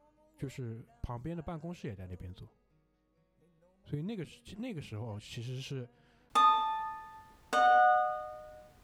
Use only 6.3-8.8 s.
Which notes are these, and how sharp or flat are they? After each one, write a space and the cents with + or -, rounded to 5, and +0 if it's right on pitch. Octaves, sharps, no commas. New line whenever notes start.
A5 +0 D#6 -15
D#5 -25 F#5 -15